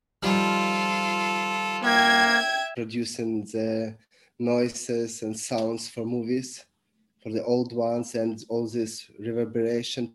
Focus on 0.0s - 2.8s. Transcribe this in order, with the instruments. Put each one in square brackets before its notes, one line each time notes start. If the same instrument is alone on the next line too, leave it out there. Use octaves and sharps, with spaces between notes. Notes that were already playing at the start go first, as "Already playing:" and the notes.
[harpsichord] D#3 F3 G3 [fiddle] F4 A4
[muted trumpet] A#3 [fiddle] E5 [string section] G5 G#6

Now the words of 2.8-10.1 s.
producing the noises and sounds for movies for the old ones and all these reverberation